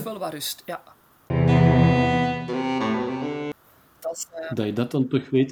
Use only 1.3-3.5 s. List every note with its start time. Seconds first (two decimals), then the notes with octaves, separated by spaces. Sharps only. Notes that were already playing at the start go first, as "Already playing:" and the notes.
Already playing: E2 C3 E3
1.48 B3
2.48 B2
2.54 C3
2.81 A2
2.95 B2
3.08 C3
3.22 D3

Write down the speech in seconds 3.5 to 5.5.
Dat is, eh, Dat je dat dan toch weet.